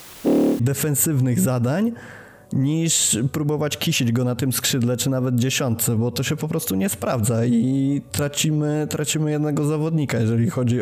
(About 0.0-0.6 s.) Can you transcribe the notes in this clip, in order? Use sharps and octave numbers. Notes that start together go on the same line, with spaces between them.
D1